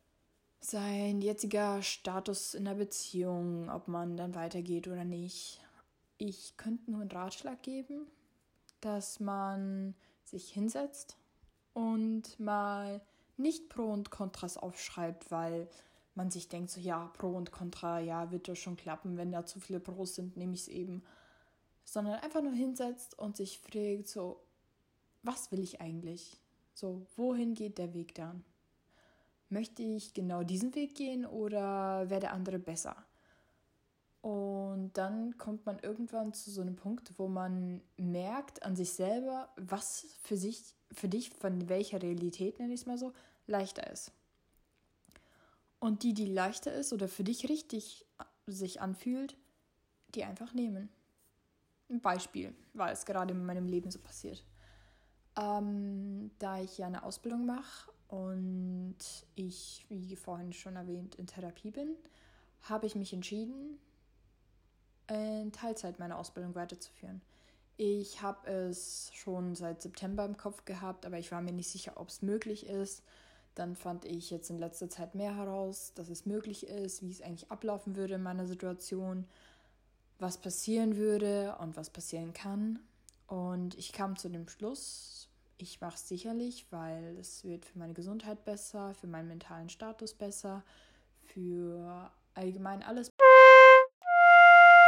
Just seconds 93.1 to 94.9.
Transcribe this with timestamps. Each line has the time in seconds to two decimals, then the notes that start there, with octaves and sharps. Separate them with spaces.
93.22 C5
94.06 F5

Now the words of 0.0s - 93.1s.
sein jetziger Status in der Beziehung, ob man dann weitergeht oder nicht. Ich könnte nur einen Ratschlag geben, dass man sich hinsetzt und mal nicht Pro und Kontras aufschreibt, weil man sich denkt, so ja, Pro und Contra, ja, wird doch schon klappen. Wenn da zu viele Pros sind, nehme ich es eben sondern einfach nur hinsetzt und sich fragt, so, was will ich eigentlich? So, wohin geht der Weg dann? Möchte ich genau diesen Weg gehen oder wäre der andere besser? Und dann kommt man irgendwann zu so einem Punkt, wo man merkt an sich selber, was für sich, für dich, von welcher Realität, nenne ich es mal so, leichter ist. Und die, die leichter ist oder für dich richtig sich anfühlt, die einfach nehmen. Ein Beispiel, weil es gerade in meinem Leben so passiert. Ähm, da ich ja eine Ausbildung mache und ich, wie vorhin schon erwähnt, in Therapie bin, habe ich mich entschieden, in Teilzeit meine Ausbildung weiterzuführen. Ich habe es schon seit September im Kopf gehabt, aber ich war mir nicht sicher, ob es möglich ist. Dann fand ich jetzt in letzter Zeit mehr heraus, dass es möglich ist, wie es eigentlich ablaufen würde in meiner Situation was passieren würde und was passieren kann. Und ich kam zu dem Schluss, ich mache es sicherlich, weil es wird für meine Gesundheit besser, für meinen mentalen Status besser, für allgemein alles